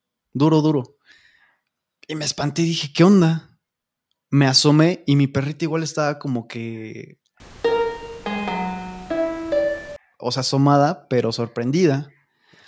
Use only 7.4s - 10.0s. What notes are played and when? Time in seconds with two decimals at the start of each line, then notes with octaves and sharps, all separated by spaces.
7.64 A#4
8.26 G#3
8.48 F#3
9.10 E4
9.52 D5